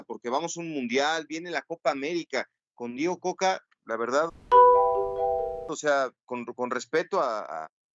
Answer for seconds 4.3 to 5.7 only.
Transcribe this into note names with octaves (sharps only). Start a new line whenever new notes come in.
G4 B4 B5
B4 E5 G5
G4
B4 E5 G5
A#4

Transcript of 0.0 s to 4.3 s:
porque vamos a un mundial, viene la Copa América, con Diego Coca, la verdad,